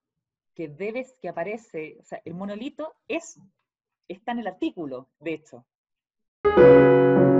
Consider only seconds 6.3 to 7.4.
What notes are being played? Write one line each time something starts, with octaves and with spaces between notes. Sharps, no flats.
G#4
C#3 F#3 B4
C#3 F#3